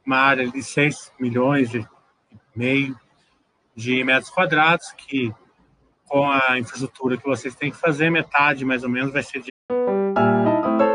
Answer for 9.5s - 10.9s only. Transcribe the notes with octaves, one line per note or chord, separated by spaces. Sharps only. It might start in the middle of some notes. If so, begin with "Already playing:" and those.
B3
G3 G4
A#2 G3 E5 G#5 E6 F6
D#4 E4 D#5 A5
A3 C4 E4 D#6
A4 C5 C#5 E6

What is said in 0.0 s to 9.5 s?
uma área de 6 milhões e meio de metros quadrados, que com a infraestrutura que vocês têm que fazer, metade mais ou menos vai ser de